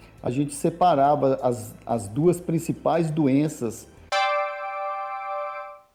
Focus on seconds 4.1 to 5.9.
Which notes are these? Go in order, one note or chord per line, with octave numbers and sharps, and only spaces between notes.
D5 G5 C6 D6 E6 D7